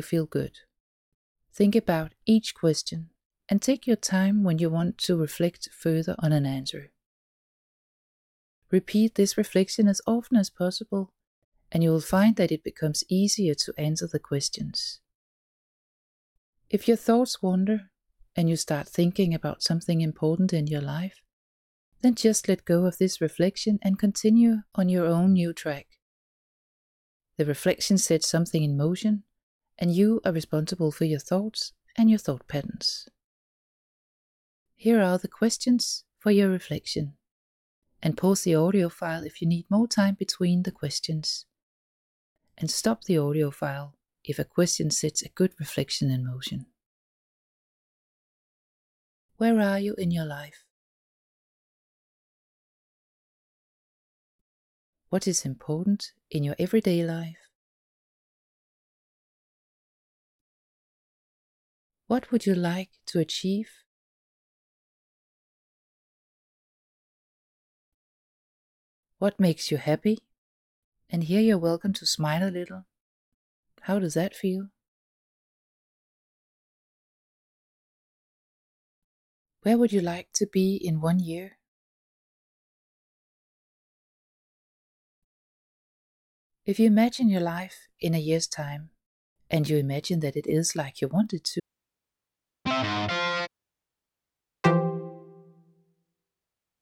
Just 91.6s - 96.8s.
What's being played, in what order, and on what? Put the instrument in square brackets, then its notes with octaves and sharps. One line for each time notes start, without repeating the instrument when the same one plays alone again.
[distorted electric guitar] C4 E5
G#2
C5 F5
[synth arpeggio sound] E3 F3 G4 C5